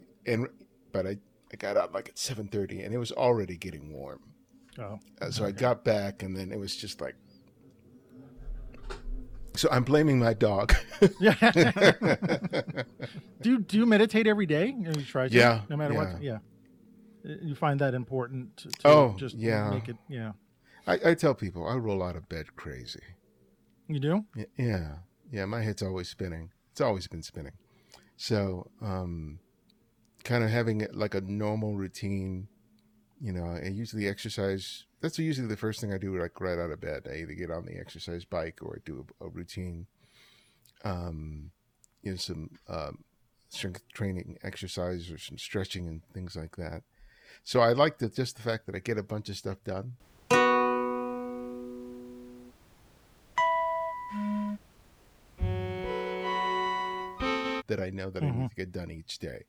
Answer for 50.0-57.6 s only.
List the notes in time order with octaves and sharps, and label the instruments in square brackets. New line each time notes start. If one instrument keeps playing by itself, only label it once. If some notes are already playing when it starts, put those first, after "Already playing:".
[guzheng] B3 F#4
[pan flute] E5 [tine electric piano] B5
[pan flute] G#3
[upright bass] E2 G2 [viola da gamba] F#3
[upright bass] E4 [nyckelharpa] A4 B4
[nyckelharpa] F#4 B5
[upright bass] A#3 [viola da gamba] C4 A4 [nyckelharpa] D#6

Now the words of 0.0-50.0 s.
and but i i got out like at 7.30 and it was already getting warm Oh. uh, so i got back and then it was just like so i'm blaming my dog Yeah. do you, do you meditate every day? Or you try to? Yeah, No matter what. Yeah. You find that important to, to Oh, just yeah. make it. Yeah. I, I tell people i roll out of bed crazy You do? Yeah, yeah. My head's always spinning. It's always been spinning. So, um, kind of having it like a normal routine. You know, I usually exercise. That's usually the first thing I do, like right out of bed. I either get on the exercise bike or I do a, a routine. Um, you know, some um, strength training exercise or some stretching and things like that. So I like the just the fact that I get a bunch of stuff done